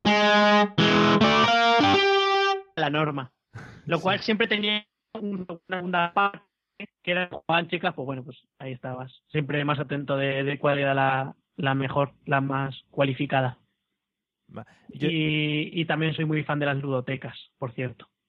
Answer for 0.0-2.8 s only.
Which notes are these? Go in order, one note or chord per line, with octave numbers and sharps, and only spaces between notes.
G#3
E3 G#3
A3 D5
A#4 F5
D4 G4
G4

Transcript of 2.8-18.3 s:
la norma. Lo cual sí. siempre tenía una, una parte que era jugaban chicas, pues bueno, pues ahí estabas. Siempre más atento de, de cuál era la, la mejor, la más cualificada. Yo... Y, y, también soy muy fan de las ludotecas, por cierto.